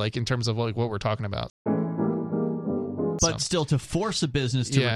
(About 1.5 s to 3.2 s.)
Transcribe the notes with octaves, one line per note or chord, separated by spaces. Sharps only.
A2 E3 G#3 C#4
A2 E3 G3 A#3
E3 G3 A#3 D#4 G#4
G2 D3 G3 B3
E3 G#3 C#4 F4 G#4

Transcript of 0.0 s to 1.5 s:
Like in terms of like what we're talking about.